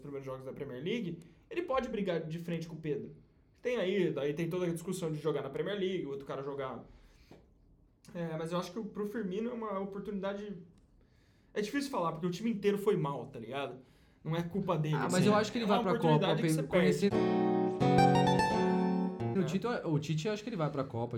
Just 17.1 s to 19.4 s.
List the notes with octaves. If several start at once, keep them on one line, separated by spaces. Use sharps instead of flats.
B2 F#3 A3 C4 D#4
C#3 F#3 B3 E4
G5
A#5
A5
A5
F#3 A3 C4
A#2